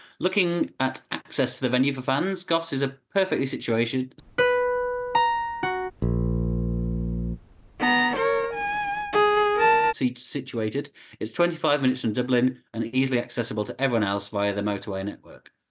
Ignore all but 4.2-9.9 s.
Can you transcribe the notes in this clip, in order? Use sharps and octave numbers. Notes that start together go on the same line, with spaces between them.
B4
A#5
F#4
A#1
B3 A#5
A#4 C#5
G#5
G#4
A#4 A5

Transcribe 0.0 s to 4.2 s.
Looking at access to the venue for fans, Goffs is a perfectly situated.